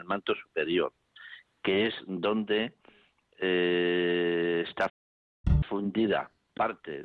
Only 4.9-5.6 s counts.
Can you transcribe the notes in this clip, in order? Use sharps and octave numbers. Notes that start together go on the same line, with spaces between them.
D3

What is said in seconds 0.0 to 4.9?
manto superior, que es donde eh, está